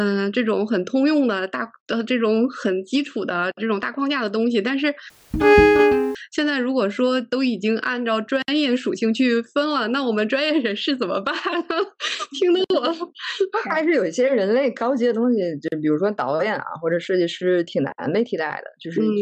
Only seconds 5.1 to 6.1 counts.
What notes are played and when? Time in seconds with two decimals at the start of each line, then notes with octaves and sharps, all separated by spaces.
5.34 D#4
5.41 D4 G#4
5.58 D#4
5.75 D4
5.91 C4